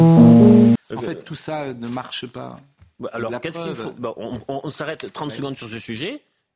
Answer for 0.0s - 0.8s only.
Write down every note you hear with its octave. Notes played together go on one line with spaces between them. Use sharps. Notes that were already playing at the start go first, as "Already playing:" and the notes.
Already playing: E3
A#2
G#3